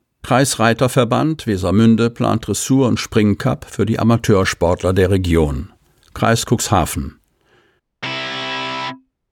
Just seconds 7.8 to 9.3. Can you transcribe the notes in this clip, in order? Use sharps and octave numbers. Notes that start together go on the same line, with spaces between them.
C3 E4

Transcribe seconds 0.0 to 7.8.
Kreisreiterverband Wesermünde plant Dressur- und Springcup für die Amateursportler der Region. Kreis Cuxhaven.